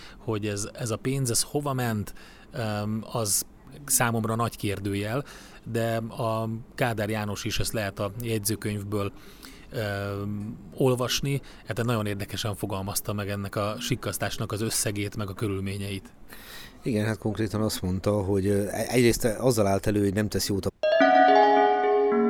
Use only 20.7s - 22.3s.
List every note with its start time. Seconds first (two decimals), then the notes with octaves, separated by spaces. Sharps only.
20.83 D#5
20.92 E5
21.00 C#4 F#5
21.15 F#5
21.28 G#4 E5
21.36 G#5
21.43 F#5
21.57 C#4
21.84 G#4
22.12 A#3